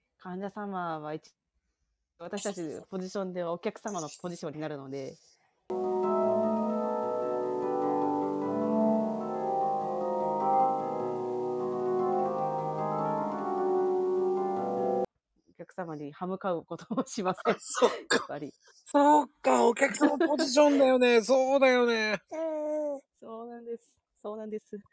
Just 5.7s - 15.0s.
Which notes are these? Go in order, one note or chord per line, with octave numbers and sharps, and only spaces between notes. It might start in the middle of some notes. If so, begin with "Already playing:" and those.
Already playing: B2 F#3 G#3 F5
D#4
G#3 E5
A2
D#4 D#5
D#5
B3
A4
C#4
B2
D3 A4
D3
G3 B4
D3
G2
G2
A2 B4
A3
D#3
F#3
C4 A4
G#4
G3
G4
G#3 F#4
F3
D#4
D#3
C4 G4
G#4
C4
B2 G#4
B2
D#3
D#3
G#3 F#4
F#4
G#3
F#4
C4 F4
F#4
D#3
G4
D#3
D#3
G#3 G#4
A4
C#4
A#4
D3 F4
F#4
G3
F#4
F#3 F#4
F#3
G3
G3
G3 F4
B2
C3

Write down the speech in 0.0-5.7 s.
患者様は一私たちのポジションではお客様のポジションになるので、お